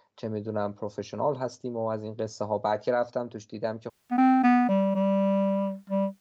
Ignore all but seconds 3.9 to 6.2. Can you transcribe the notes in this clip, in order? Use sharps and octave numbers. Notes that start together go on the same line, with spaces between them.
B3
C4
B3
G3
G3
G3